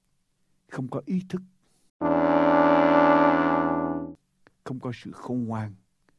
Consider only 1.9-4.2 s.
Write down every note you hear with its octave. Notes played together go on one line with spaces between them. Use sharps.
E2 C#4 D4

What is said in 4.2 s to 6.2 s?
không có sự khôn ngoan,